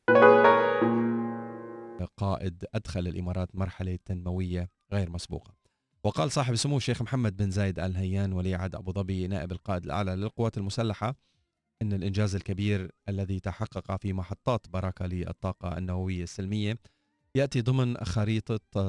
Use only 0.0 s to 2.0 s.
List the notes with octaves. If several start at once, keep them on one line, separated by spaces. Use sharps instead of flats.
A#2 B4
C#5
G#4 B4
A#4 C#5
A#2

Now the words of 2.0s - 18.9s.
قائد أدخل الإمارات مرحلة تنموية غير مسبوقة. وقال صاحب السمو الشيخ محمد بن زايد آل نهيان ولي عهد أبو ظبي نائب القائد الأعلى للقوات المسلحة إن الإنجاز الكبير الذي تحقق في محطات بركة للطاقة النووية السلمية يأتي ضمن خريطه